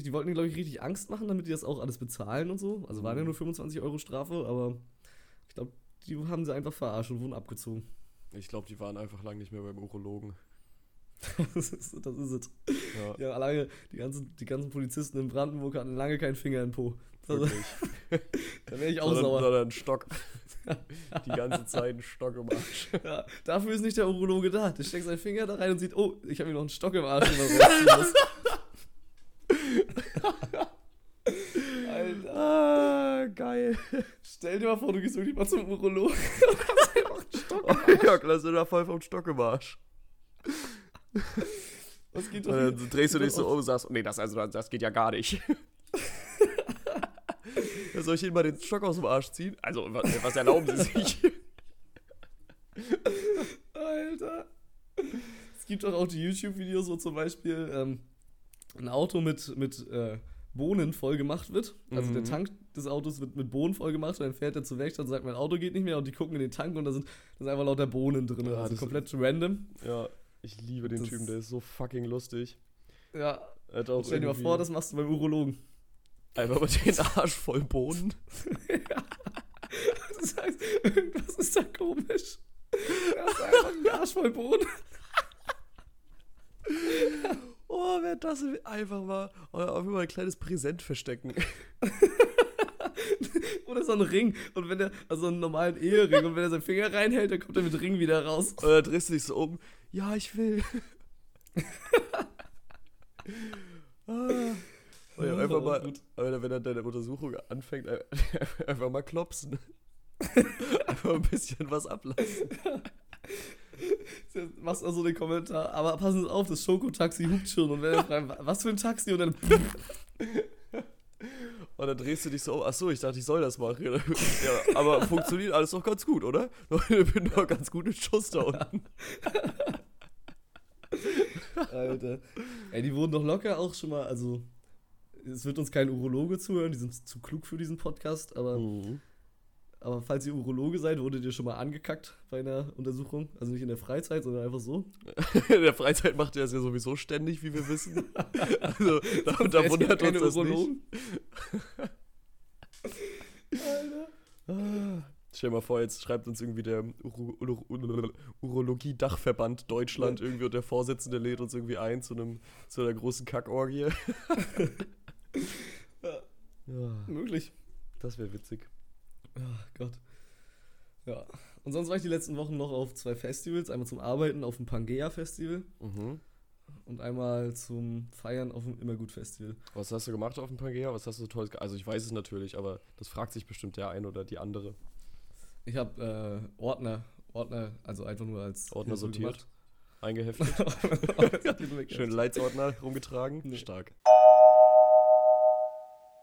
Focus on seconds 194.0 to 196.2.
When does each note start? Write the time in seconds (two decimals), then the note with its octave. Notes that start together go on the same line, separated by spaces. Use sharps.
194.06 D#5 F#5 A5